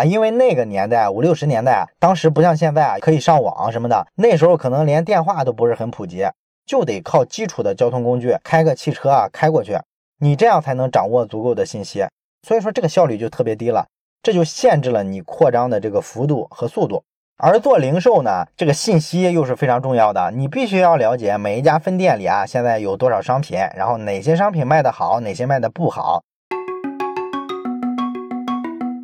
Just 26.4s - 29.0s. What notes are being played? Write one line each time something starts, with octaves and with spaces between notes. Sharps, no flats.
F#4 A5
F#4
C#4
F#4 G#5
F#4 A5
C#4 C#6
F#4 D#6
B3
B3
B3 C#6
F#4
B3
B3 C#6
E4
B3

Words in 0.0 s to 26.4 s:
因为那个年代五六十年代，当时不像现在啊可以上网什么的，那时候可能连电话都不是很普及，就得靠基础的交通工具，开个汽车啊开过去，你这样才能掌握足够的信息。所以说这个效率就特别低了，这就限制了你扩张的这个幅度和速度。而做零售呢，这个信息又是非常重要的，你必须要了解每一家分店里啊，现在有多少商品，然后哪些商品卖得好，哪些卖得不好，